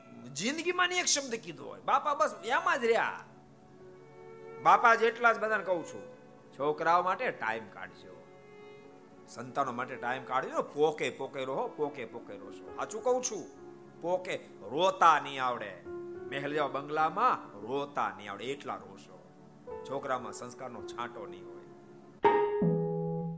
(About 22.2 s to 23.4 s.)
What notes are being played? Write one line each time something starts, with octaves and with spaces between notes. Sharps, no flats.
G#4 A#5
E3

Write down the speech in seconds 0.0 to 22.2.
જિંદગીમાં એક શબ્દ કીધો હોય. બાપા બસ એમાં જ રહ્યા. બાપા જેટલા જ બધાને કહું છું, છોકરાઓ માટે ટાઈમ કાઢજો. સંતાનો માટે ટાઈમ કાઢજો. પોકે પોકે રહો, પોકે પોકે રહો સાચું કહું છું, પોકે રોતા નહીં આવડે. મહેલ જેવા બંગલામાં, રોતા નહીં આવડે. એટલા રોશો છોકરામાં સંસ્કારનો છાંટો નહીં હોય.